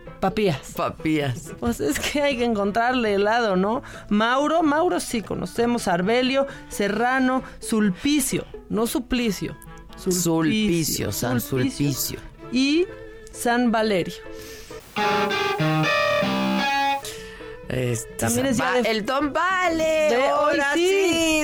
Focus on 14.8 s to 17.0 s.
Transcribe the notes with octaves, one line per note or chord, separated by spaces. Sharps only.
G3 G#3
G4 G#4
D#3
D5 D#5
G3 C4
C#5 G#5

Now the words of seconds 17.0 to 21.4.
Este, También es día Va- de- el Don Vale. De ahora sí. sí.